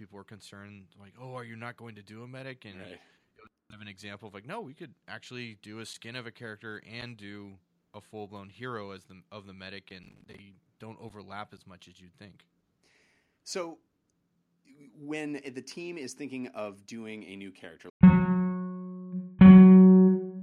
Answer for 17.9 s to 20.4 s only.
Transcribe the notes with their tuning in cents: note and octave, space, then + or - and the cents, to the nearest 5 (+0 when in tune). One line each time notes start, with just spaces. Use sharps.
F#3 -20
F#3 +15